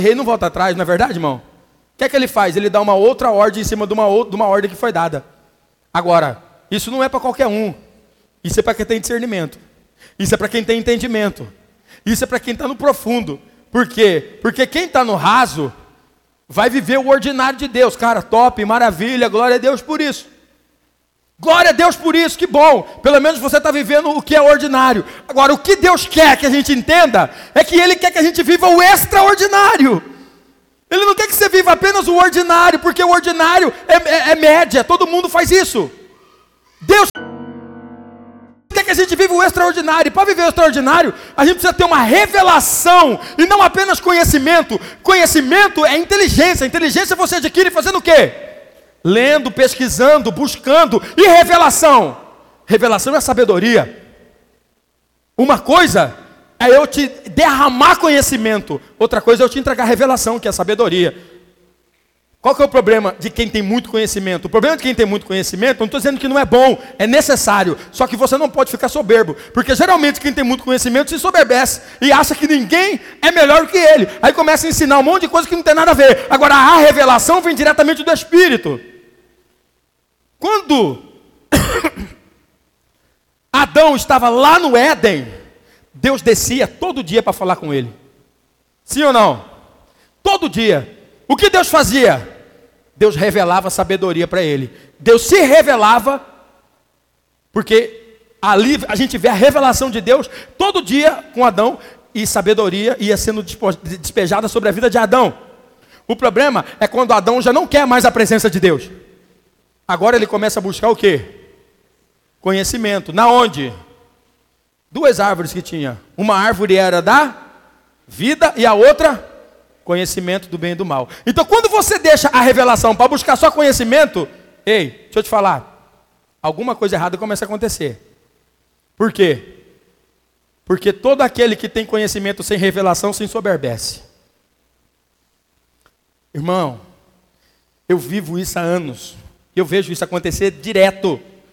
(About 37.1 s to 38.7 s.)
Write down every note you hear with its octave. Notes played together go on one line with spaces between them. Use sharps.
G1 A#3 B3 E4 F#6 F#7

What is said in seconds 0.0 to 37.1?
rei não volta atrás, não é verdade, irmão? O que é que ele faz? Ele dá uma outra ordem em cima de uma, outra, de uma ordem que foi dada. Agora, isso não é para qualquer um. Isso é para quem tem discernimento. Isso é para quem tem entendimento. Isso é para quem está no profundo. Por quê? Porque quem está no raso vai viver o ordinário de Deus. Cara, top, maravilha, glória a Deus por isso. Glória a Deus por isso, que bom. Pelo menos você está vivendo o que é ordinário. Agora, o que Deus quer que a gente entenda é que Ele quer que a gente viva o extraordinário. Ele não quer que você viva apenas o ordinário, porque o ordinário é, é, é média, todo mundo faz isso. Deus